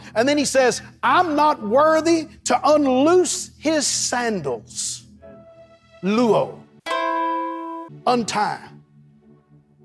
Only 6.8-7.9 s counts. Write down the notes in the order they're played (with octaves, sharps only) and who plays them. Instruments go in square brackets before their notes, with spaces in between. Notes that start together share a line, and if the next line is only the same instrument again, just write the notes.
[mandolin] E4 C5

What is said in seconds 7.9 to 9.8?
untie.